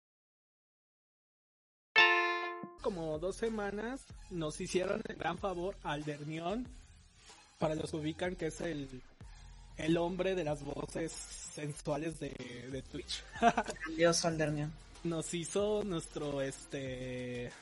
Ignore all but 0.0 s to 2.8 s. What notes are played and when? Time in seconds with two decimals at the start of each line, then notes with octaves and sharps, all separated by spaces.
1.96 F4 A4 A5 A#5